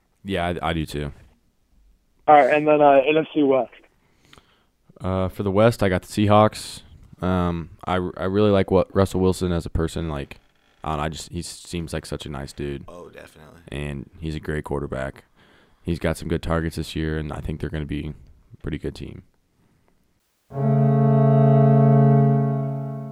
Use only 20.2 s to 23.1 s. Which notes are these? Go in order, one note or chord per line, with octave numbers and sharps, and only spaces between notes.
C#3 A3